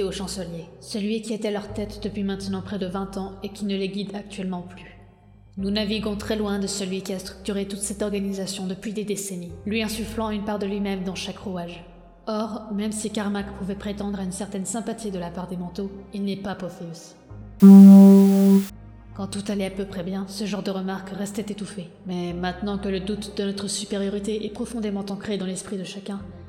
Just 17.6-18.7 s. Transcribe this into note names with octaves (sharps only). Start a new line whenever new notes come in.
G3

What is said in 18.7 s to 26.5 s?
Quand tout allait à peu près bien, ce genre de remarques restait étouffé. Mais maintenant que le doute de notre supériorité est profondément ancré dans l'esprit de chacun,